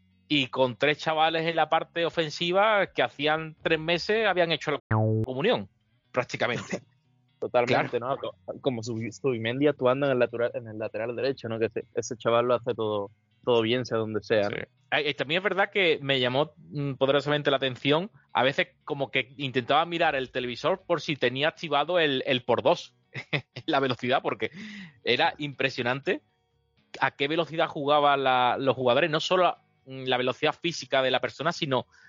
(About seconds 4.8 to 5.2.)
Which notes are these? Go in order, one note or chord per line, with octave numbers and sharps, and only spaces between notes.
A2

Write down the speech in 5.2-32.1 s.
comunión, prácticamente. Totalmente, ¿no? Como Subimendi actuando en el, lateral, en el lateral derecho, ¿no? Que ese, chaval lo hace todo, todo bien, sea donde sea. También es verdad que me llamó mm, poderosamente la atención, a veces como que intentaba mirar el televisor por si tenía activado el, el por dos la velocidad, porque era impresionante a qué velocidad jugaban los jugadores, no solo la velocidad física de la persona, sino